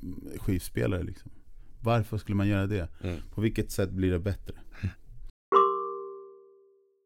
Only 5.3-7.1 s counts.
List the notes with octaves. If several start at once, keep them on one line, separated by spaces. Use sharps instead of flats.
G4 A#4 C6 D6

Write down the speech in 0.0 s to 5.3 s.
skivspelare. Liksom. Varför skulle man göra det? Mm. På vilket sätt blir det bättre?